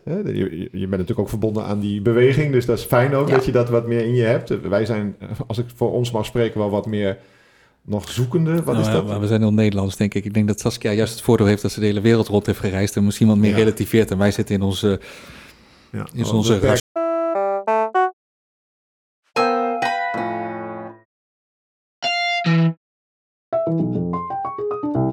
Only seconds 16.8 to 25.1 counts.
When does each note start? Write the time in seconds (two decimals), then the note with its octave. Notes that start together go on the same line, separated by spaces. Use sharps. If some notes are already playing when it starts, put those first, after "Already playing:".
16.96 E4
17.35 G3
17.68 A3
17.95 F#4
19.36 B3 A#4 C5 F5 G5 G#5 E6
19.82 B4 G5 B5 A#6 D#7
20.14 F2 A2 C#4
22.05 F5
22.46 E3
23.53 E5
23.67 E3
23.79 B1
23.95 F2
24.13 C6
24.30 G5
24.45 C#6
24.58 G#4
24.71 D#6
24.83 D4
24.95 C2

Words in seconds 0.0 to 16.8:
Hè? Je, je, bent natuurlijk ook verbonden aan die beweging, dus dat is fijn ook dat je dat wat meer in je hebt. Wij zijn, als ik voor ons mag spreken, wel wat meer nog zoekende? Wat nou, is dat? Maar we zijn heel Nederlands, denk ik. Ik denk dat Saskia juist het voordeel heeft dat ze de hele wereld rond heeft gereisd en misschien wat meer relativeert. En wij zitten in onze, ja, in onze